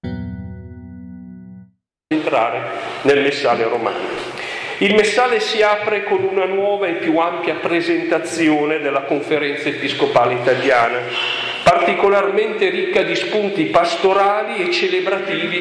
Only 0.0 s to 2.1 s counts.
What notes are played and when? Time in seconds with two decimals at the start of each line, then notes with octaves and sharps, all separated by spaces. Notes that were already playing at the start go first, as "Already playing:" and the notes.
0.03 E2 G2 A#2 F#3 B3